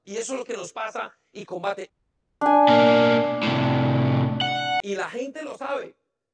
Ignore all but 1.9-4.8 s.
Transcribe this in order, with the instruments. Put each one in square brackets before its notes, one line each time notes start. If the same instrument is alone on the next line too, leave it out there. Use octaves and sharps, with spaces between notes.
[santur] D4 G#5
[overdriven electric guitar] B2 A#3
A2 C3
F#5